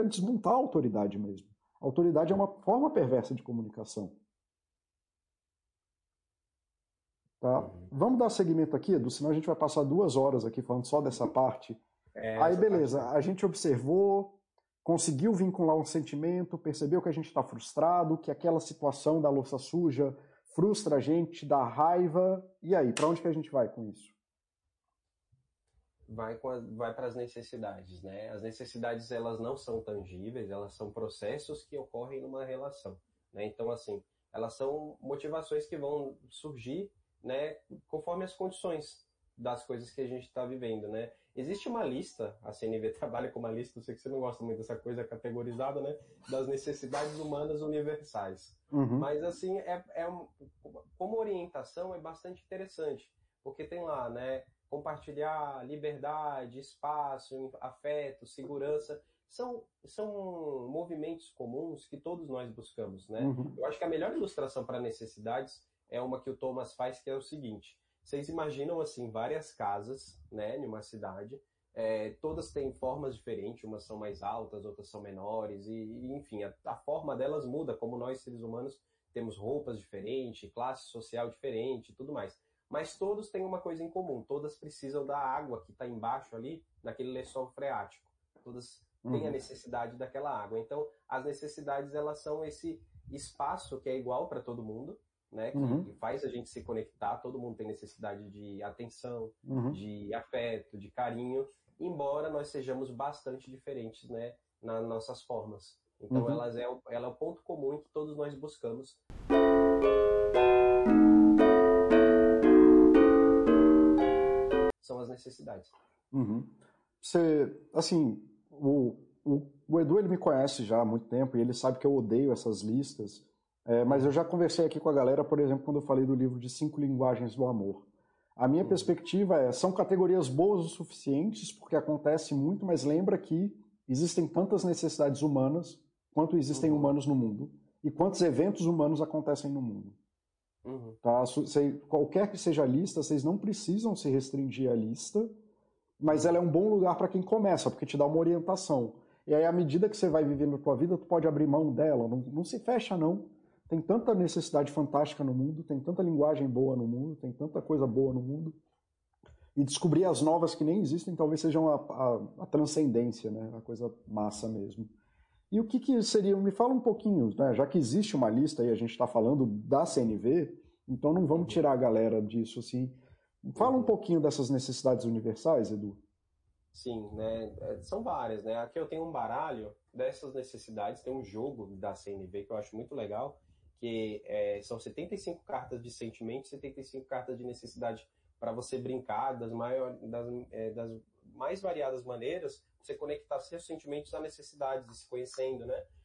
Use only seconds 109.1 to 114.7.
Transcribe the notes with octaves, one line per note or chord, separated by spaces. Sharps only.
C#4 F4 A4 C5 E5
G#4 C5 D#5
F#4 B4 D#5 F#5 A5
A3 C4 D#4
C4 F4 A4 C#5 E5
B3 E4 A4 C#5 E5
B3 D#4 F#4 A4
C#4 E4 A4 C5
A#3 D#4 G4 A#4 C#5
G4 C5 F5 G#5
C4 F4 A4 C#5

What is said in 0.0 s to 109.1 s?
desmontar a autoridade mesmo. A autoridade é uma forma perversa de comunicação. Tá? Uhum. Vamos dar seguimento aqui, Edu, senão a gente vai passar duas horas aqui falando só dessa parte. É, Aí, beleza, parte... a gente observou, conseguiu vincular um sentimento, percebeu que a gente está frustrado, que aquela situação da louça suja frustra a gente, dá raiva. E aí, para onde que a gente vai com isso? Vai, vai para as necessidades, né? As necessidades elas não são tangíveis, elas são processos que ocorrem numa relação, né? Então assim, elas são motivações que vão surgir, né? Conforme as condições das coisas que a gente está vivendo, né? Existe uma lista, a CNV trabalha com uma lista, eu sei que você não gosta muito dessa coisa categorizada, né? Das necessidades humanas universais. Uhum. Mas, assim, é, é como orientação é bastante interessante, porque tem lá, né? Compartilhar liberdade, espaço, afeto, segurança. São, são movimentos comuns que todos nós buscamos, né? Uhum. Eu acho que a melhor ilustração para necessidades é uma que o Thomas faz, que é o seguinte vocês imaginam assim várias casas, né, em uma cidade, é, todas têm formas diferentes, umas são mais altas, outras são menores, e, e enfim, a, a, forma delas muda, como nós seres humanos temos roupas diferentes, classe social diferente e tudo mais. Mas todos têm uma coisa em comum, todas precisam da água que está embaixo ali, naquele lençol freático. Todas têm uhum. a necessidade daquela água. Então, as necessidades, elas são esse espaço que é igual para todo mundo, né? Que uhum. faz a gente se conectar. Todo mundo tem necessidade de atenção, uhum. de afeto, de carinho, embora nós sejamos bastante diferentes, né? Nas nossas formas. Então, uhum. elas é, ela é o ponto comum que todos nós buscamos,